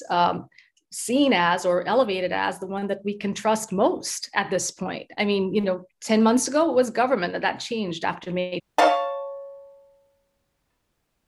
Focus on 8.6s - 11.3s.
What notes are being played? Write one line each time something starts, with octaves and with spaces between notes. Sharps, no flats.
C#5 F5 A5